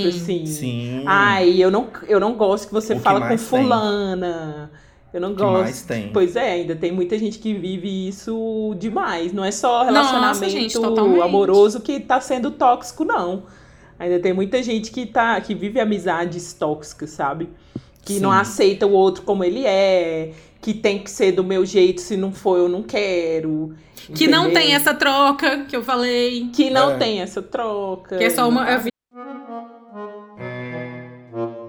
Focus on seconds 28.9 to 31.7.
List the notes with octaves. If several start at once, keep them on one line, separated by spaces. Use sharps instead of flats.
B3
C#4
B3
A#3
G#3
B2 F#3
E3
A#2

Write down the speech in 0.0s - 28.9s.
Tipo assim. Sim. Ai, eu não, eu não gosto que você O que fala com mais tem? Eu não gosto. mais tem? Pois é, ainda tem muita gente que vive isso demais. Não é só Nossa, relacionamento gente, totalmente. amoroso que tá sendo tóxico, não. Ainda tem muita gente que, tá, que vive amizades tóxicas, sabe? Que não Sim. aceita o outro como ele é, que tem que ser do meu jeito, se não for, eu não quero. Que não tem essa troca que eu falei. Que não É. tem essa troca. Que é só uma a exatamente.